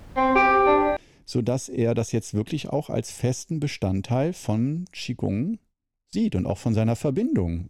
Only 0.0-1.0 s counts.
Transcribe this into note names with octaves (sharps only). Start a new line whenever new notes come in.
C4
G4
D4